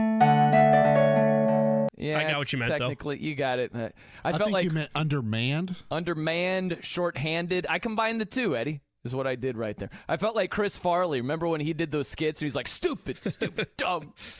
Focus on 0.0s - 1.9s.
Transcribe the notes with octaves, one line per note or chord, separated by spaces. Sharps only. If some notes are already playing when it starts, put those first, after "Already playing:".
Already playing: A3
D3 F#5
A3 E5
D5
D3
C#5
A3
D3